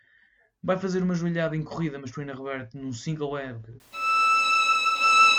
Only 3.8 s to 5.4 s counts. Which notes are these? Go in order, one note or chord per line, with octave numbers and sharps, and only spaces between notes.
E6
E6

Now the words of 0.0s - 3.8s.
Vai fazer uma joelhada em corrida, mas Serena reverte num single leg